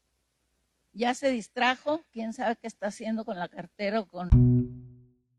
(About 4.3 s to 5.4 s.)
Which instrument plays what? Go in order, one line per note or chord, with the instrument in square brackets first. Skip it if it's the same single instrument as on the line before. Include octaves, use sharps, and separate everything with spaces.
[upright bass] B2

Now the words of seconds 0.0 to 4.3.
ya se distrajo, quién sabe qué está haciendo con la cartera o con